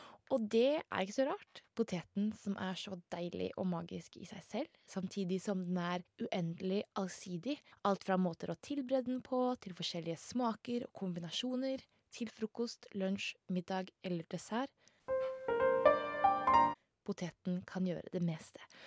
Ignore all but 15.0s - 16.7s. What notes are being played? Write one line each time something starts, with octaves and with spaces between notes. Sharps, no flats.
C5
A#4
C5
D5
G5
C6
A#5